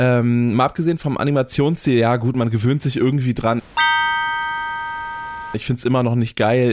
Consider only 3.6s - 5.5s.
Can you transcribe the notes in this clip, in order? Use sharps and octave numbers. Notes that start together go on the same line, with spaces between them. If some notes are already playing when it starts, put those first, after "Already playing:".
A#5 D#6 G6 B6 C#7 G7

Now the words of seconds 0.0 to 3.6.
Ähm, mal abgesehen vom Animationsstil, ja gut, man gewöhnt sich irgendwie dran.